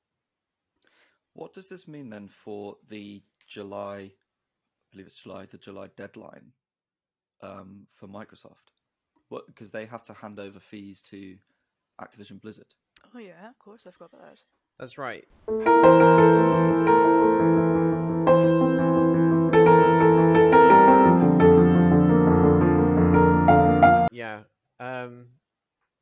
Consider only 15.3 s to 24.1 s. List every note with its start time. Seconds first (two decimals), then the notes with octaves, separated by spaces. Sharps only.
15.48 A3
15.66 E4 A#4
15.83 E3 C5
16.00 E3 A#4
16.18 E3 A4
16.35 A3
16.52 E3
16.70 E3
16.87 A3 A#4
17.05 E4
17.22 A3
17.39 E3
17.57 E3
17.75 E3
17.92 E3
18.09 E3
18.26 E3 C5
18.43 E3
18.61 C4
18.79 E3
18.97 E3
19.14 E3
19.31 E3
19.49 E3 A4
19.66 E3 A#4
19.83 E3
20.00 E3 A4
20.18 E3
20.35 E3 A4
20.52 C4 A#4
20.70 G3 A#4
20.88 C4
21.05 F3
21.22 D3
21.39 F2 A4
21.58 F3
21.75 F3
21.91 D3
22.09 A#3
22.27 F2
22.43 D3
22.61 F3
22.79 A#3
22.97 F2
23.13 D3 A#4
23.31 A#3
23.48 D3 F5
23.66 A#3
23.83 F3 F5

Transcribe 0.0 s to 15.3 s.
What does this mean then for the July, I believe it's July, the July deadline um, for Microsoft? What because they have to hand over fees to Activision Blizzard. Oh yeah, of course, I forgot about that. That's right.